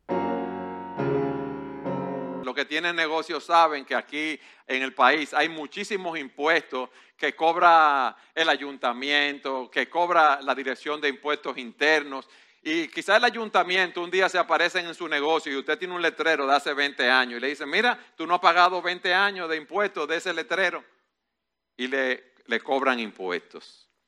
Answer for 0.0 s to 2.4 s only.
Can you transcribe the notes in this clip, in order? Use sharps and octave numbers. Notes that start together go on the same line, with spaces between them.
F#2 F3 A#3 C#4 F#4
D#2 C#3 F3 G#3
F#1 F#2 C#3 F#3 C4